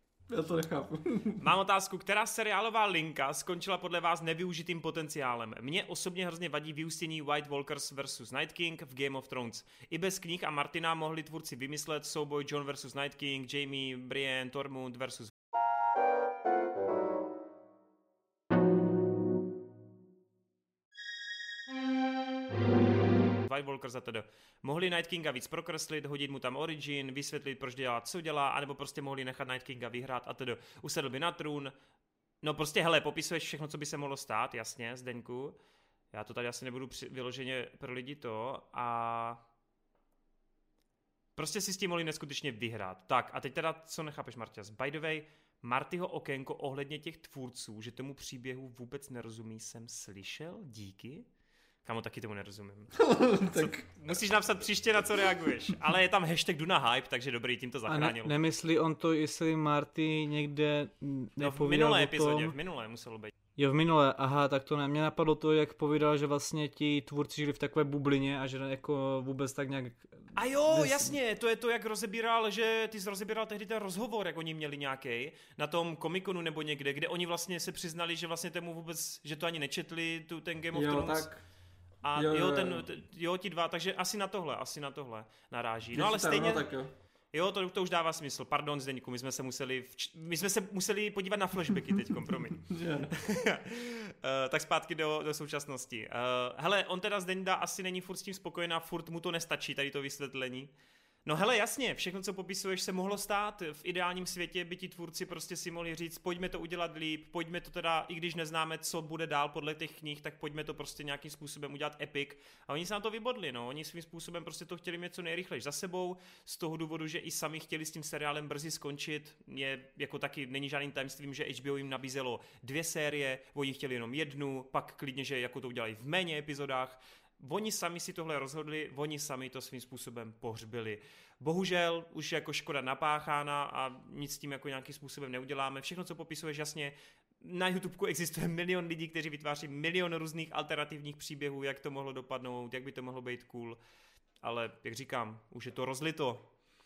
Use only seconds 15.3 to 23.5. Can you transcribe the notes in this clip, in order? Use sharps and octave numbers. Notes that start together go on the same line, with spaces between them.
F5 G#5 A#5
B3 D4 A#4 C#5 F5 G5
A3 A#3 C4 E4 F4 F#5
G2
A2 F#3 G3 D#4 E4 F#4
A2 F3 F#3 B3 D#4 F#4
G#6 A#6
C4 G5
G#2 F#3 A#3 B3 F4 G4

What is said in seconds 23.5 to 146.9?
White Walkers a tedy. Mohli Night Kinga víc prokreslit, hodit mu tam origin, vysvětlit, proč dělá, co dělá, anebo prostě mohli nechat Night Kinga vyhrát a tedy. Usedl by na trůn. No prostě, hele, popisuješ všechno, co by se mohlo stát, jasně, Zdeňku. Já to tady asi nebudu při, vyloženě pro lidi to a prostě si s tím mohli neskutečně vyhrát. Tak a teď teda, co nechápeš, Marťas? By the way, Martyho okénko ohledně těch tvůrců, že tomu příběhu vůbec nerozumí, jsem slyšel, díky. Kamo, taky tomu nerozumím. tak... Co, musíš napsat příště, na co reaguješ. Ale je tam hashtag Duna Hype, takže dobrý, tím to zachránil. A ne, nemyslí on to, jestli Marty někde no, v minulé epizodě, v minulé muselo být. Jo, v minulé, aha, tak to ne. Mě napadlo to, jak povídal, že vlastně ti tvůrci žili v takové bublině a že jako vůbec tak nějak... A jo, Vys... jasně, to je to, jak rozebíral, že ty jsi rozebíral tehdy ten rozhovor, jak oni měli nějaký na tom komikonu nebo někde, kde oni vlastně se přiznali, že vlastně tomu vůbec, že to ani nečetli, tu, ten Game of jo, Thrones. Tak... A jo, jo, ten, jo, ti dva, takže asi na tohle, asi na tohle naráží. No ale stejně, tak jo. Jo, to, to už dává smysl. Pardon, Zdeňku, my jsme se museli, vč- my jsme se museli podívat na flashbacky teď, promiň. uh, tak zpátky do, do současnosti. Uh, hele, on teda Zdeňda asi není furt s tím spokojená, furt mu to nestačí, tady to vysvětlení. No hele, jasně, všechno, co popisuješ, se mohlo stát. V ideálním světě by ti tvůrci prostě si mohli říct, pojďme to udělat líp, pojďme to teda, i když neznáme, co bude dál podle těch knih, tak pojďme to prostě nějakým způsobem udělat epic. A oni se na to vybodli, no. Oni svým způsobem prostě to chtěli mít co nejrychleji za sebou, z toho důvodu, že i sami chtěli s tím seriálem brzy skončit. Je jako taky není žádným tajemstvím, že HBO jim nabízelo dvě série, oni chtěli jenom jednu, pak klidně, že jako to udělají v méně epizodách. Oni sami si tohle rozhodli, oni sami to svým způsobem pohřbili. Bohužel už je jako škoda napáchána a nic s tím jako nějakým způsobem neuděláme. Všechno, co popisuješ jasně, na YouTube existuje milion lidí, kteří vytváří milion různých alternativních příběhů, jak to mohlo dopadnout, jak by to mohlo být cool. Ale, jak říkám, už je to rozlito.